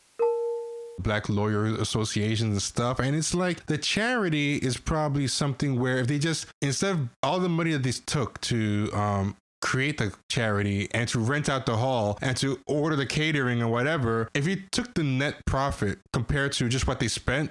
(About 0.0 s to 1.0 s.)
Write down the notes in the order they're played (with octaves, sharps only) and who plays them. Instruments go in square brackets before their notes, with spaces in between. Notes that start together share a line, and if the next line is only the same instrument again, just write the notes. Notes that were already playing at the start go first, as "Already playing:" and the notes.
[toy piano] A#4 A5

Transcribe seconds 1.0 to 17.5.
black lawyer associations and stuff. And it's like the charity is probably something where if they just instead of all the money that they took to um, create the charity and to rent out the hall and to order the catering or whatever, if you took the net profit compared to just what they spent,